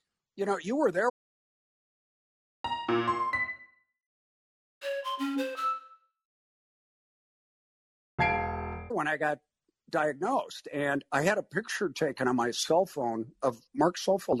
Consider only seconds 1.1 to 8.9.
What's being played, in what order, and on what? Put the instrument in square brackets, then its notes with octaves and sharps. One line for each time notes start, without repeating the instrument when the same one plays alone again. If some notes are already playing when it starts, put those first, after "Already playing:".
[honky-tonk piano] A#5
A#2
C6
B6
[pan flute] C#5
C6
C#4
C5
E6
[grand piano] E1 F5 A5 G#6 C7 D7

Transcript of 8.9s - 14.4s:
when I got diagnosed, and I had a picture taken on my cell phone of Mark Sofold